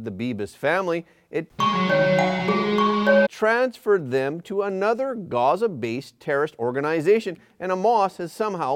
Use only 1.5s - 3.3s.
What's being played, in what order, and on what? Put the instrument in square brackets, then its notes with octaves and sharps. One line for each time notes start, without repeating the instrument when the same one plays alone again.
[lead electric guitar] G#3 [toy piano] C#6
[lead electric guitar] F#3
[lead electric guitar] D#3 [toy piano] C#5
[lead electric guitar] F#3
[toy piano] F#5
[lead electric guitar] F#3
[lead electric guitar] G#3 [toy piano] G#4
[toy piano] C#6
C#5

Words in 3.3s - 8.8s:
transferred them to another Gaza based terrorist organization, and Hamas has somehow